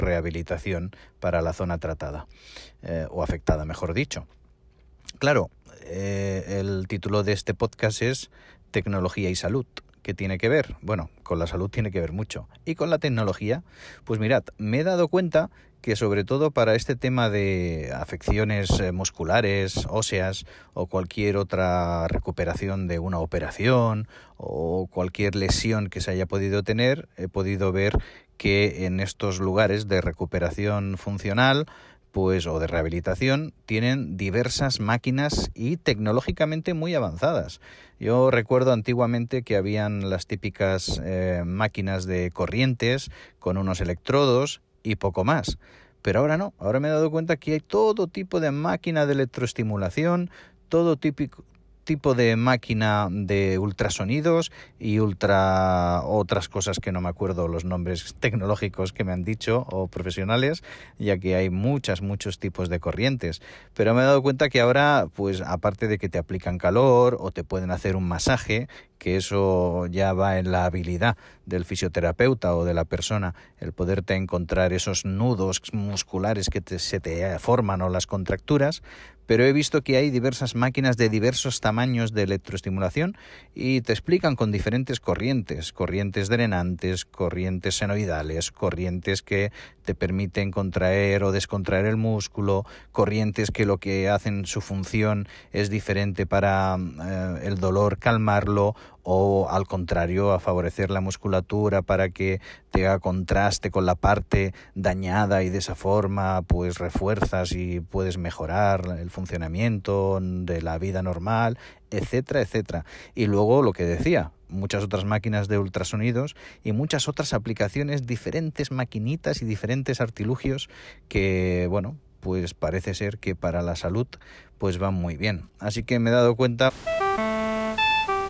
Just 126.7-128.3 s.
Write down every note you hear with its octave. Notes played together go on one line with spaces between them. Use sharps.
E5
G4
A3
A5
G4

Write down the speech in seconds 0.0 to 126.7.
rehabilitación para la zona tratada eh, o afectada, mejor dicho. Claro, eh, el título de este podcast es Tecnología y Salud. ¿Qué tiene que ver? Bueno, con la salud tiene que ver mucho. ¿Y con la tecnología? Pues mirad, me he dado cuenta que sobre todo para este tema de afecciones eh, musculares, óseas o cualquier otra recuperación de una operación o cualquier lesión que se haya podido tener, he podido ver que en estos lugares de recuperación funcional pues o de rehabilitación tienen diversas máquinas y tecnológicamente muy avanzadas. Yo recuerdo antiguamente que habían las típicas eh, máquinas de corrientes con unos electrodos y poco más. Pero ahora no, ahora me he dado cuenta que hay todo tipo de máquina de electroestimulación, todo típico, tipo de máquina de ultrasonidos y ultra otras cosas que no me acuerdo los nombres tecnológicos que me han dicho o profesionales, ya que hay muchas muchos tipos de corrientes, pero me he dado cuenta que ahora pues aparte de que te aplican calor o te pueden hacer un masaje, que eso ya va en la habilidad del fisioterapeuta o de la persona, el poderte encontrar esos nudos musculares que se te forman o las contracturas, pero he visto que hay diversas máquinas de diversos tamaños de electroestimulación y te explican con diferentes corrientes, corrientes drenantes, corrientes senoidales, corrientes que te permiten contraer o descontraer el músculo, corrientes que lo que hacen su función es diferente para eh, el dolor calmarlo o al contrario a favorecer la musculatura para que tenga contraste con la parte dañada y de esa forma pues refuerzas y puedes mejorar el funcionamiento de la vida normal, etcétera, etcétera. Y luego lo que decía, muchas otras máquinas de ultrasonidos y muchas otras aplicaciones, diferentes maquinitas y diferentes artilugios que, bueno, pues parece ser que para la salud pues van muy bien. Así que me he dado cuenta